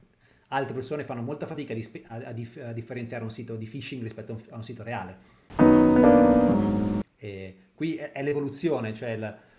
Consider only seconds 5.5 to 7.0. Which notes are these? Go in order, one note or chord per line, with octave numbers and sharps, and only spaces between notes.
F#2 D#3 F#3 B3 D#4
B3
A#3 D4
G#2 F#3